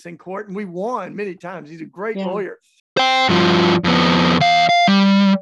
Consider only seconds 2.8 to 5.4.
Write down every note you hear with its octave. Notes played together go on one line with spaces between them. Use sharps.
C5 G5
G2 F3
F2 B3
E2 F5
F5
G3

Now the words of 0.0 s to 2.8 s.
in court, and we won many times. He's a great yeah. lawyer.